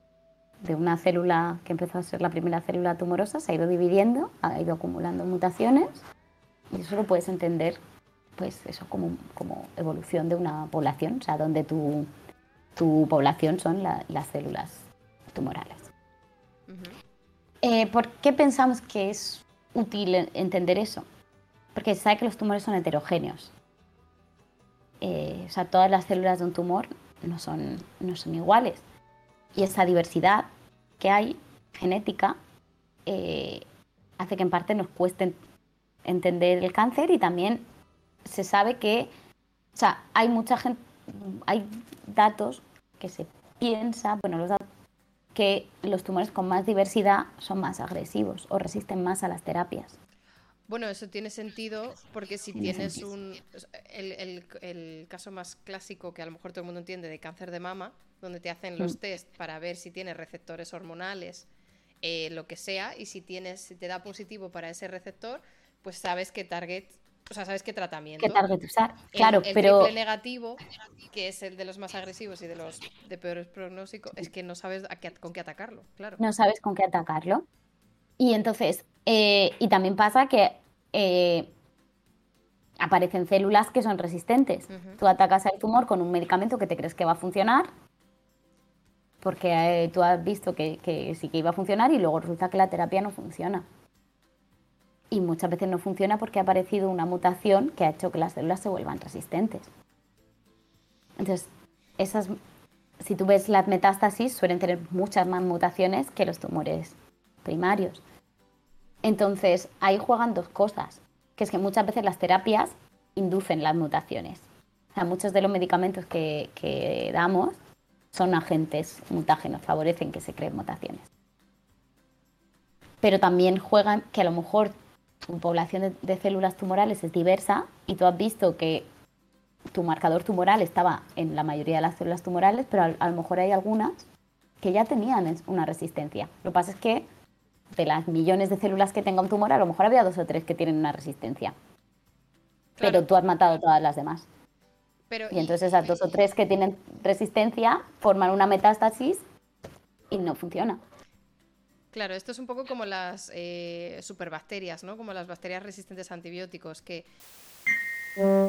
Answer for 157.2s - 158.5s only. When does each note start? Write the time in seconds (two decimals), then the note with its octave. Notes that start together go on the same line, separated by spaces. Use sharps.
157.67 A#6 C7
158.18 G3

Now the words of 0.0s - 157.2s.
De una célula que empezó a ser la primera célula tumorosa, se ha ido dividiendo, ha ido acumulando mutaciones y eso lo puedes entender pues eso como, como evolución de una población, o sea, donde tu, tu población son las células tumorales. Eh, ¿Por qué pensamos que es útil entender eso? Porque se sabe que los tumores son heterogéneos. Eh, o sea, todas las células de un tumor no son, no son iguales. Y esa diversidad que hay genética eh, hace que en parte nos cueste entender el cáncer y también se sabe que, o sea, hay mucha gente, hay datos que se piensa, bueno, los datos que los tumores con más diversidad son más agresivos o resisten más a las terapias. Bueno, eso tiene sentido porque si tienes un... El, caso más clásico que a lo mejor todo el mundo entiende de cáncer de mama, donde te hacen los mm. test para ver si tienes receptores hormonales, eh, lo que sea, y si tienes, si te da positivo para ese receptor, pues sabes qué target o sea, sabes qué tratamiento. ¿Qué target usar? Claro, pero. El negativo, que es el de los más agresivos y de los de peores pronósticos, es que no sabes con qué atacarlo, claro. No sabes con qué atacarlo. Y entonces, Eh, y también pasa que eh, aparecen células que son resistentes. Tú atacas al tumor con un medicamento que te crees que va a funcionar, porque eh, tú has visto que, que, sí que iba a funcionar y luego resulta que la terapia no funciona. Y muchas veces no funciona porque ha aparecido una mutación que ha hecho que las células se vuelvan resistentes. Entonces, esas, si tú ves las metástasis, suelen tener muchas más mutaciones que los tumores primarios. Entonces, ahí juegan dos cosas que es que muchas veces las terapias inducen las mutaciones. O sea, muchos de los medicamentos que, damos son agentes mutágenos, favorecen que se creen mutaciones. Pero también juegan que a lo mejor tu población de, células tumorales es diversa y tú has visto que tu marcador tumoral estaba en la mayoría de las células tumorales, pero a, a, lo mejor hay algunas que ya tenían una resistencia. Lo que pasa es que de las millones de células que tenga un tumor, a lo mejor había dos o tres que tienen una resistencia. Pero tú has matado todas las demás. y entonces esas dos o tres que tienen resistencia forman una metástasis y no funciona. Claro, esto es un poco como las eh, superbacterias, ¿no? Como las bacterias resistentes a antibióticos, que